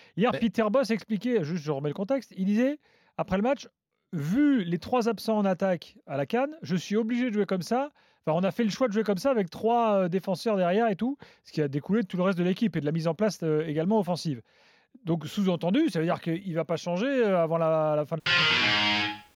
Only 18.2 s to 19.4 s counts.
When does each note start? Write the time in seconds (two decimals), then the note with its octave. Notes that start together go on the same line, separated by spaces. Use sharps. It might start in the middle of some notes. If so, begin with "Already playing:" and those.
18.27 F3
18.38 D#3
18.50 B2
18.62 G#2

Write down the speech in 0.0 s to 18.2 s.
hier, Ouais. Peter Boss expliquait, juste je remets le contexte, il disait, après le match, vu les trois absents en attaque à la Cannes, je suis obligé de jouer comme ça. On a fait le choix de jouer comme ça avec trois euh, défenseurs derrière et tout, ce qui a découlé de tout le reste de l'équipe et de la mise en place euh, également offensive. Donc, sous-entendu, ça veut dire qu'il ne va pas changer euh, avant la, fin de